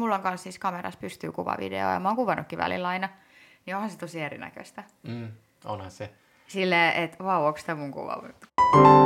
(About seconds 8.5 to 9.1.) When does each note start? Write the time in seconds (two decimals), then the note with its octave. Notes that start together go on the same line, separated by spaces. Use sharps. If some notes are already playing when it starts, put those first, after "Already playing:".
8.58 B5
8.73 D3 G3 C4 C6
8.85 A5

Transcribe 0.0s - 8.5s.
Mulla on kanssa siis kamerassa pystyy kuvaa videoa ja mä oon kuvannutkin välillä aina. Niin onhan se tosi erinäköistä. Mm, onhan se. Silleen, että vau, onko tämä mun kuva,